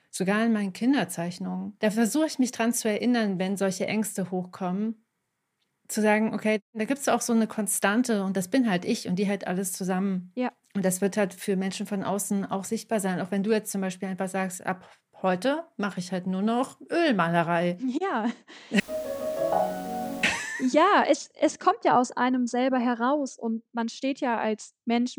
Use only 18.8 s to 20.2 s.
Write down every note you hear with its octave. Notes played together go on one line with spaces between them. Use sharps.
B3 D#5
B3 C#5
B3 D#5
E3 C#5 E5
E5
F#3 D#5 F#5
C#4
A#3
C#4